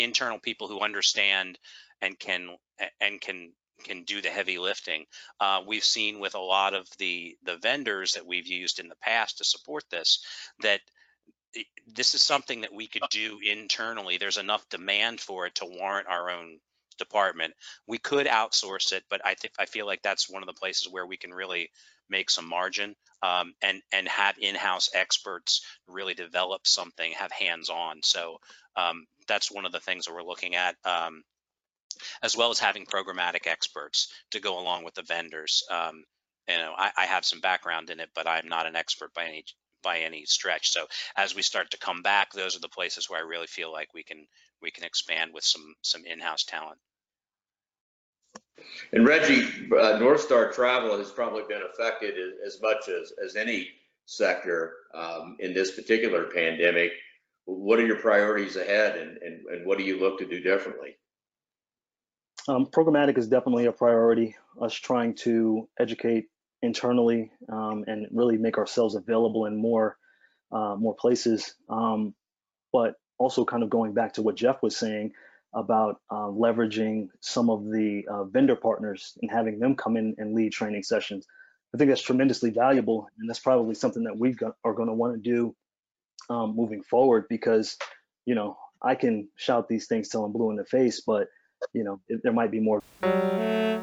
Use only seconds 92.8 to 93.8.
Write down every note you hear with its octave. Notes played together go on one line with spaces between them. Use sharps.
F#3 G3
A3